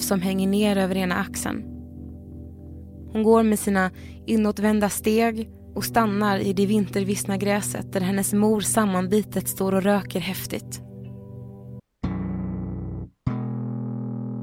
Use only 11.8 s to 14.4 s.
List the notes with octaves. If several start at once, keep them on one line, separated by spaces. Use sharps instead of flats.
B1 F#2 E3
B2 G#3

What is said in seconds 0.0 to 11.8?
som hänger ner över ena axeln. Hon går med sina inåtvända steg och stannar i det vintervissna gräset där hennes mor sammanbitet står och röker häftigt.